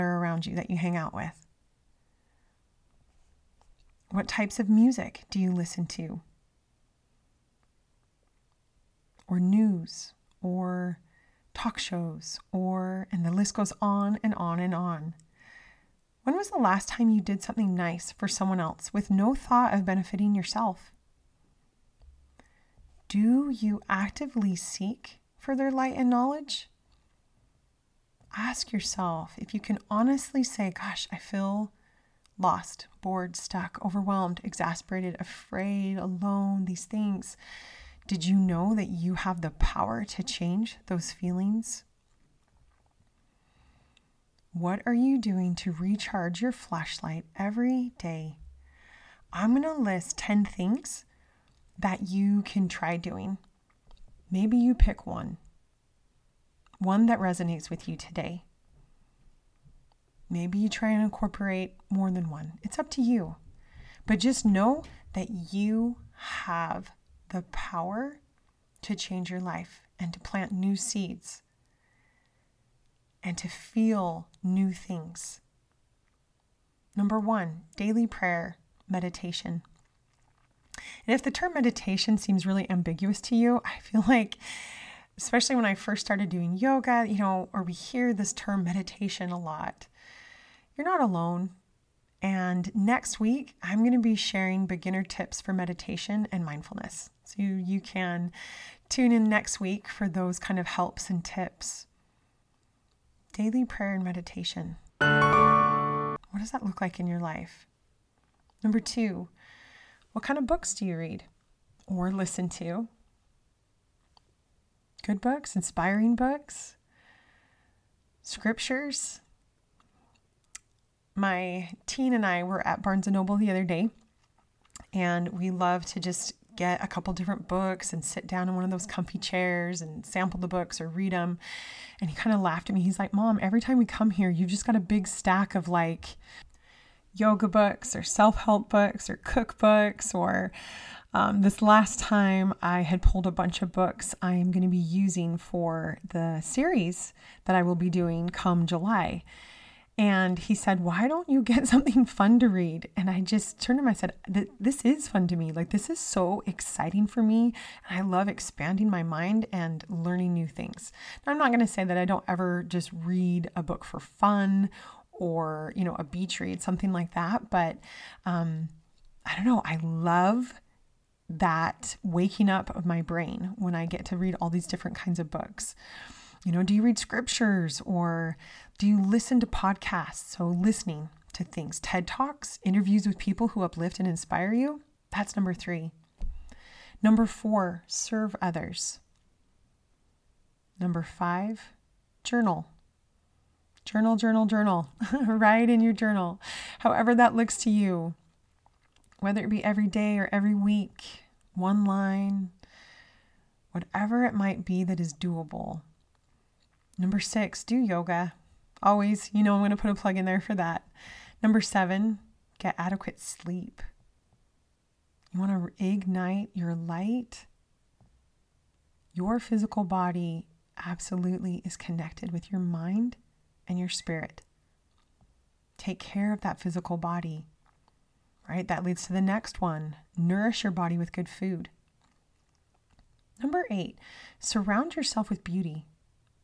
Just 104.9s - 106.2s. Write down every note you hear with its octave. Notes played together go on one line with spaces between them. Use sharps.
D3 A3 F#6
C#6
D3 A3 D6